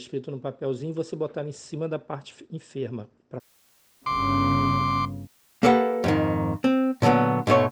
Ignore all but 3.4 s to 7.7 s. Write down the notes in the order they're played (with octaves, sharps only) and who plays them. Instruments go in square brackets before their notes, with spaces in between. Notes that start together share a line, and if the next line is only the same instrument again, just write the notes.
[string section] G1 C#3 [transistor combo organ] C6 D6
[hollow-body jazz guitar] A#3 G4 A4 B4 F#5
F2 G#2 D#3
C4
A#2 D3 E3 F#3 B3
G#2 B2 A3 C#5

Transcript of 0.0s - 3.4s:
escrito no papelzinho e você botava em cima da parte enferma para